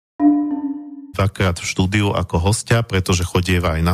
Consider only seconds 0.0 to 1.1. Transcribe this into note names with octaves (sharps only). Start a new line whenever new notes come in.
D4 F5
C#4